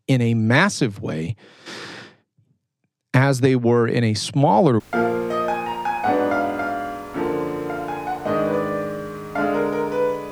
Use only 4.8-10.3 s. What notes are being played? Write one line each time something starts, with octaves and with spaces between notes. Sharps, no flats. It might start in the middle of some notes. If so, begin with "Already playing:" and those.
A#2 F3 A#3 F5
D#5
G#5
A#5
G#5
G#2 F#3 B3 D4 F#5
F5
F5
F#2 D3 F3 A#3
F5
G#5
F#5
G#2 D#3 G#3 D4 D#5
B4
D5
D3 G#3 D4 F5
A#4
A#4
B4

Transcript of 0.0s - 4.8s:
in a massive way, as they were in a smaller